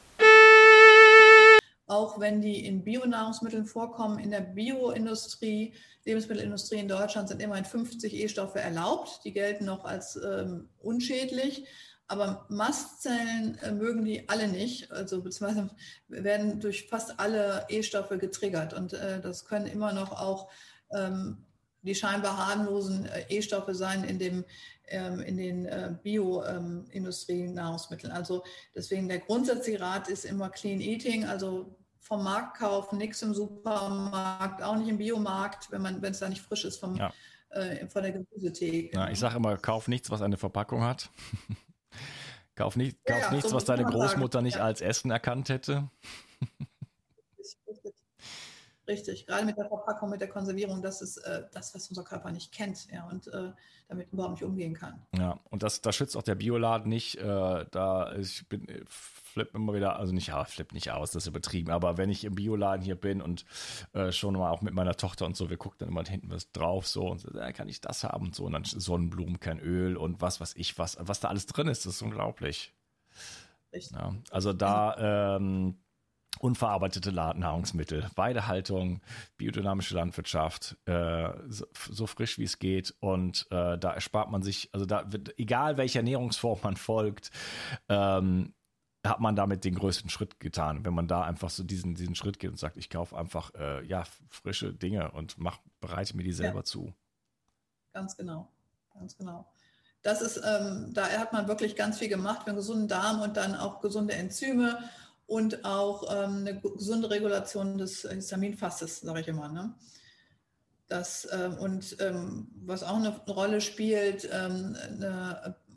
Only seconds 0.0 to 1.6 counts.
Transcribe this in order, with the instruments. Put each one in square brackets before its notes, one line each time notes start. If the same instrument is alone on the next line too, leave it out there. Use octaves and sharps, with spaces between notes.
[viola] A4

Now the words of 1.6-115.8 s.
auch wenn die in Bionahrungsmitteln vorkommen. In der Bioindustrie, Lebensmittelindustrie in Deutschland sind immerhin 50 E-Stoffe erlaubt. Die gelten noch als ähm, unschädlich. Aber Mastzellen äh, mögen die alle nicht, also beziehungsweise werden durch fast alle E-Stoffe getriggert. Und äh, das können immer noch auch ähm, die scheinbar harmlosen äh, E-Stoffe sein in dem ähm, in den äh, Bio-Industrie-Nahrungsmitteln. also deswegen der grundsätzliche Rat ist immer Clean Eating, also vom Markt kaufen, nichts im Supermarkt, auch nicht im Biomarkt, wenn man wenn es da nicht frisch ist vom ja. äh, von der Gemüsetheke. Ja, ich sage immer, kauf nichts, was eine Verpackung hat. kauf nicht, kauf ja, nichts, so was deine Großmutter sagen. nicht als Essen erkannt hätte. Richtig, gerade mit der Verpackung, mit der Konservierung, das ist äh, das, was unser Körper nicht kennt ja, und äh, damit überhaupt nicht umgehen kann. Ja, und das, das schützt auch der Bioladen nicht. Äh, da ich bin flipp immer wieder, also nicht, ja, flipp nicht aus, das ist übertrieben, aber wenn ich im Bioladen hier bin und äh, schon mal auch mit meiner Tochter und so, wir gucken dann immer hinten was drauf so und so, äh, kann ich das haben und so und dann Sonnenblumen, kein Öl und was was ich, was, was da alles drin ist, das ist unglaublich. Richtig. Ja, also da ähm, unverarbeitete Nahrungsmittel, Weidehaltung, biodynamische Landwirtschaft, äh, so, so, frisch wie es geht und äh, da erspart man sich, also da wird, egal welcher Ernährungsform man folgt, ähm, hat man damit den größten Schritt getan, wenn man da einfach so diesen, diesen Schritt geht und sagt, ich kaufe einfach äh, ja frische Dinge und mach, bereite mir die selber ja. zu. Ganz genau, ganz genau. Das ist, ähm, da hat man wirklich ganz viel gemacht für einen gesunden Darm und dann auch gesunde Enzyme und auch ähm, eine gesunde Regulation des Histaminfasses, sage ich immer. Ne? Das, ähm, und ähm, was auch eine Rolle spielt, ähm, eine